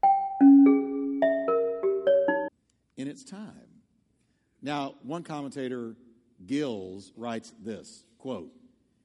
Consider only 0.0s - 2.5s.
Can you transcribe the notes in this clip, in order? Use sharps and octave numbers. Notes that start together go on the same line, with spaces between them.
G5
C#4
G#4
E5
A#4
G4
C#5
D#4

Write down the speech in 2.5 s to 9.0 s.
in its time. Now, one commentator, Gill's, writes this quote,